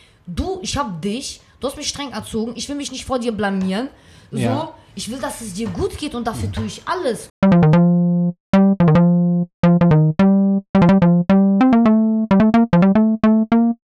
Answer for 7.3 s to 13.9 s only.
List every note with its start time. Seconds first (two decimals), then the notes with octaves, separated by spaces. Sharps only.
7.43 G3
7.52 F3
7.63 D#3
7.73 F3
8.53 G3
8.80 F3
8.88 D#3
8.95 F3
9.63 F3
9.81 F3
9.91 D#3
10.19 G3
10.75 G3
10.82 F3
10.89 G3
11.02 F3
11.29 G3
11.61 C4
11.73 A#3
11.85 A3
12.31 G3
12.40 A3
12.54 A#3
12.73 F3
12.82 G3
12.95 A3
13.24 A3
13.52 A#3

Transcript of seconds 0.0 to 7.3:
Du, ich hab dich, du hast mich streng erzogen, ich will mich nicht vor dir blamieren. So, Ja. ich will, dass es dir gut geht und dafür tue ich alles.